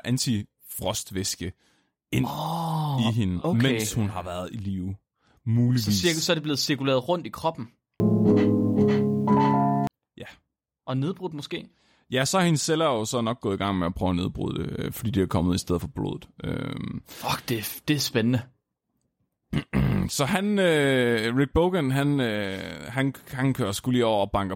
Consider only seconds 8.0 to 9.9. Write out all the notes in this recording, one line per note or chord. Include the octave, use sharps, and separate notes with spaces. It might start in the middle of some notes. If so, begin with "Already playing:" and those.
Already playing: A2 F3 G#3
G#2 G#3 B3 D4
C#3 G#3 C#4
C#3 G#3 C#4 B5
A5
B5
F5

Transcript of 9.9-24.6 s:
Ja. Og nedbrudt måske. Ja, så er hendes celler jo så nok gået i gang med at prøve at nedbryde det, øh, fordi det er kommet i stedet for blodet. Øhm, Fuck, det, det er spændende. så han, øh, Rick Bogan, han, øh, han, han kører skulle lige over og banker